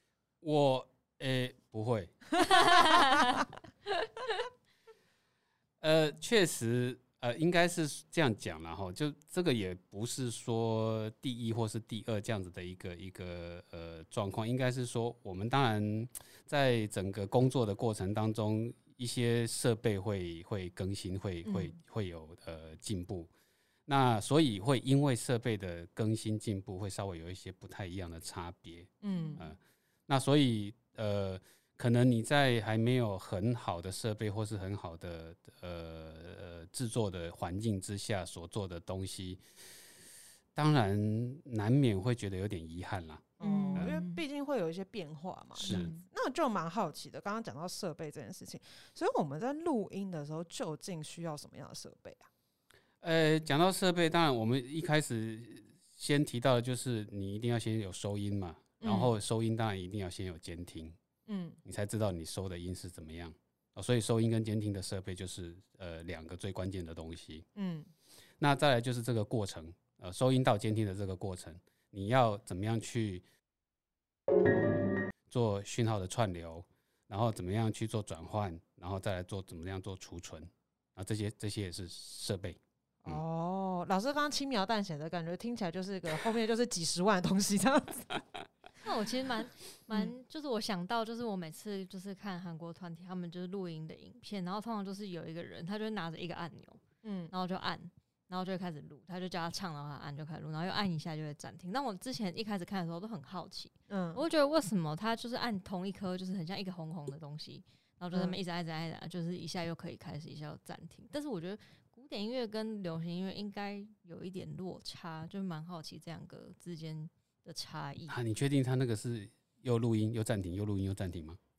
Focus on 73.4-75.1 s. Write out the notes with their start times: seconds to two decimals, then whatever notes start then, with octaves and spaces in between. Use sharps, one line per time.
74.28 F#3 F4 F#4 G#4 C#5
74.45 A1 C3 F#4 G#6 A#6
74.63 G#1 D5
74.81 G2
74.97 A#6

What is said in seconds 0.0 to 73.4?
我诶、不会，呃，确实，呃，应该是这样讲了哈，就这个也不是说第一或是第二这样子的一个一个呃状况，应该是说我们当然在整个工作的过程当中，一些设备会会更新，会会嗯会有呃进步。那所以会因为设备的更新进步，会稍微有一些不太一样的差别。嗯嗯那所以呃，可能你在还没有很好的设备或是很好的呃呃制作的环境之下所做的东西，当然难免会觉得有点遗憾啦。嗯，嗯因为毕竟会有一些变化嘛。是那就蛮好奇的。刚刚讲到设备这件事情，所以我们在录音的时候究竟需要什么样的设备啊？呃，讲到设备，当然我们一开始先提到的就是你一定要先有收音嘛，然嗯后收音当然一定要先有监听，嗯你才知道你收的音是怎么样。哦，所以收音跟监听的设备就是呃两个最关键的东西。嗯那再来就是这个过程，呃，收音到监听的这个过程，你要怎么样去